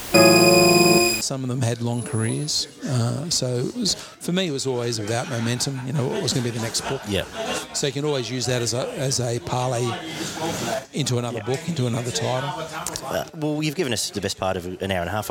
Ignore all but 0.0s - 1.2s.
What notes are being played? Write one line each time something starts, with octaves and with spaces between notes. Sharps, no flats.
A2 E3 F#3 A3 F4 G#4 C#5 D#7